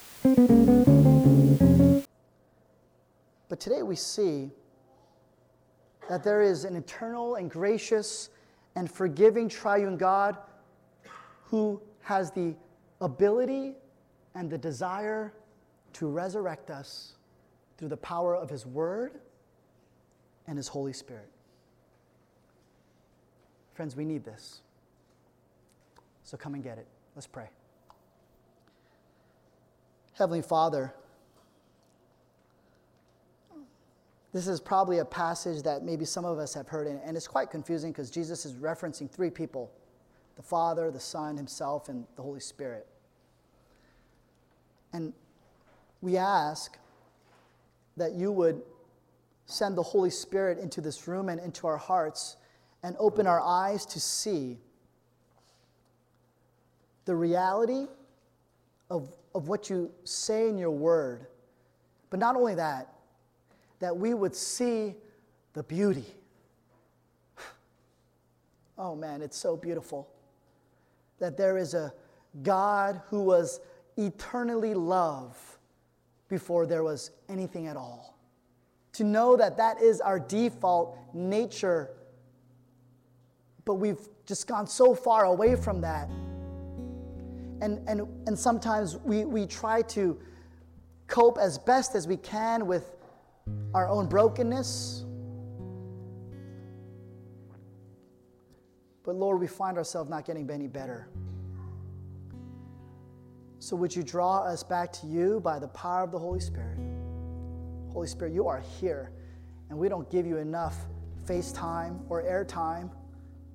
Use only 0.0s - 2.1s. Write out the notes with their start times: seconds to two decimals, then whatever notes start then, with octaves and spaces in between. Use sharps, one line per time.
0.25 C4
0.37 B3
0.49 C#2 C#3 A#3
0.68 B3
0.87 D2 D3 C#4
1.05 C4
1.24 D2 C#3
1.60 F2 C3 C#4
1.79 C#4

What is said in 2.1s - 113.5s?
But today we see that there is an eternal and gracious and forgiving triune God who has the ability and the desire to resurrect us through the power of His Word and His Holy Spirit. Friends, we need this. So come and get it. Let's pray. Heavenly Father, This is probably a passage that maybe some of us have heard, and it's quite confusing because Jesus is referencing three people the Father, the Son, Himself, and the Holy Spirit. And we ask that you would send the Holy Spirit into this room and into our hearts and open our eyes to see the reality of, of what you say in your word. But not only that, that we would see the beauty. Oh man, it's so beautiful that there is a God who was eternally love before there was anything at all. To know that that is our default nature, but we've just gone so far away from that. And, and, and sometimes we, we try to cope as best as we can with our own brokenness. But Lord, we find ourselves not getting any better. So would you draw us back to you by the power of the Holy Spirit? Holy Spirit, you are here, and we don't give you enough face time or air time.